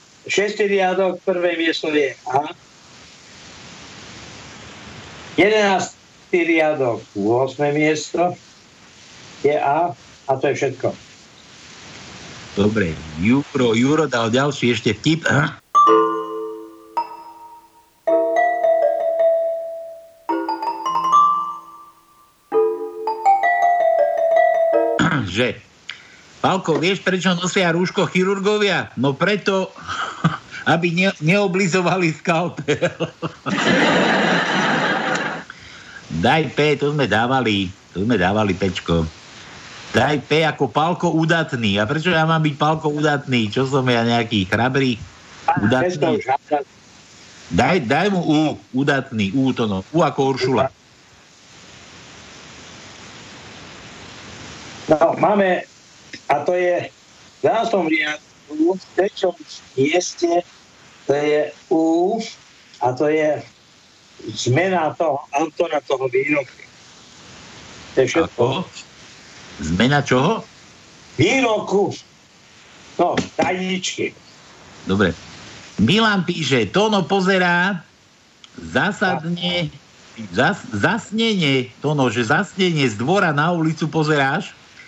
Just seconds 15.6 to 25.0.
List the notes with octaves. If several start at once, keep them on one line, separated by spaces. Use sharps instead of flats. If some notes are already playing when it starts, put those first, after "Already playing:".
D6
E4 A4 C5 C6
A#5
E4 G4 A#4 E5
F5
E5
D5
E5
E5
E4 G4 C5 A#5
A5
A5
A#5
C6
A#5
C6
D6
D4 F4 A4
A5
G5
F5
F5
E5
D5
E5
E5
F5
E5
E4 A#4 D5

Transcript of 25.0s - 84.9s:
že Palko, vieš, prečo nosia rúško chirurgovia? No preto, aby ne, neoblizovali skalpel. Daj P, to sme dávali, to sme dávali pečko. Daj P ako palko udatný. A prečo ja mám byť palko udatný? Čo som ja nejaký chrabrý? Udatný. Daj, daj mu U, udatný, U to no. U ako Uršula. No, máme a to je v 12. riadku, v treťom mieste, to je U a to je zmena toho autora toho výroku. To je všetko. Ako? Zmena čoho? Výroku. No, tajničky. Dobre. Milan píše, Tono pozerá zásadne zas, zasnenie, Tono, že zasnenie z dvora na ulicu pozeráš